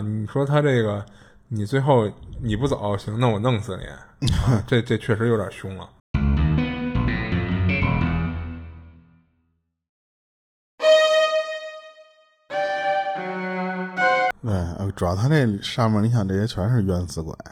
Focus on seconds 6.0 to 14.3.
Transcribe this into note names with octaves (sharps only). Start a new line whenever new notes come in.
C#2
D#2
B3
A#1
A2
F2
F#2
C#3
E1
E2
D#5
D5 G5
F#3
C5 F#5